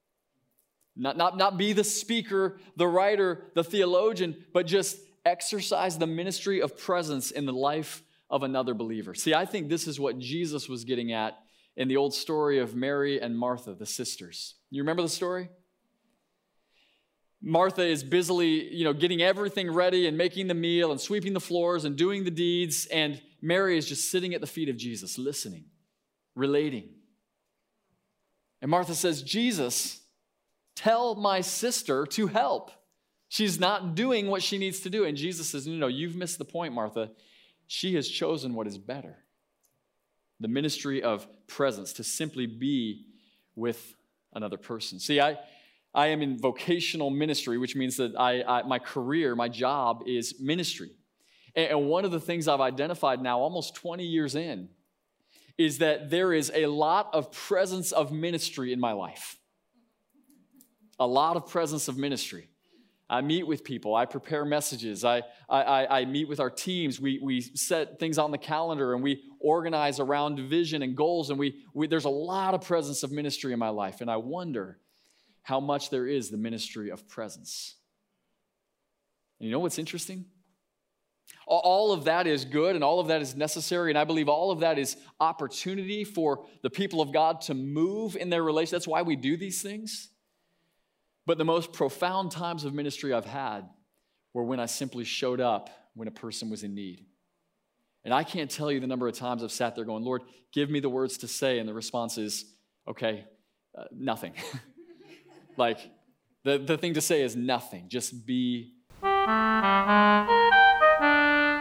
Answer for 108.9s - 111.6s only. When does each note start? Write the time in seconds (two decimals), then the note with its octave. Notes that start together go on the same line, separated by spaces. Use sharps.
109.04 G4
109.27 A3
109.62 G3
109.87 G#3
110.28 A#4
110.51 G5
110.81 D#5
111.01 D4